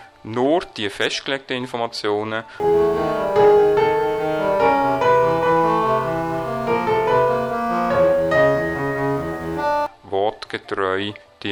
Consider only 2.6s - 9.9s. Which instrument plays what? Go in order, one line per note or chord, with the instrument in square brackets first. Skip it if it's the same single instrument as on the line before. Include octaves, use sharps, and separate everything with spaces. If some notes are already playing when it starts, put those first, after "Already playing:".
Already playing: [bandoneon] E2 [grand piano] G#4
[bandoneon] A3
D#3
G3
[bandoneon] D#3 [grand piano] G#4
[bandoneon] D#3
[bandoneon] D#3 [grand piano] A4
[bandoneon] D#3
D#3
G3
[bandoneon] C#4 [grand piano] A#4
[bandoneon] C3
[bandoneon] C3 [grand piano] B4
[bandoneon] E3
[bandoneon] E3 [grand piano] B4
[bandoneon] A3
C3
E3
C3
A#3
[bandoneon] F3 [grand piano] A#4
[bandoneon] C3 [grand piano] A4
[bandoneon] C3 [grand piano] B4
[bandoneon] A#3
A#3
F3
[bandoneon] E2 [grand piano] C#5
[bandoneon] E2
[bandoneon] C#3 [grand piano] D#5
[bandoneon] E2
C#3
C#3
E2
E2
D4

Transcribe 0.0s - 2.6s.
nur die festgelegten Informationen